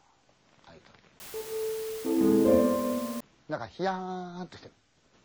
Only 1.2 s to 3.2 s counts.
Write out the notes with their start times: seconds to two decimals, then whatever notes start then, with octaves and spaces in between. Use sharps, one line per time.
1.34 A4
2.05 C4 E4 A4
2.21 G#3
2.45 A#3 B3 C5 D5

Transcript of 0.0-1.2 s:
開いた。